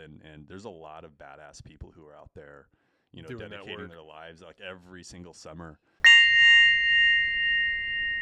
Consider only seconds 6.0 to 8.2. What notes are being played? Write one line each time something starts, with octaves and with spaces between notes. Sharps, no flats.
A#6 C7 F7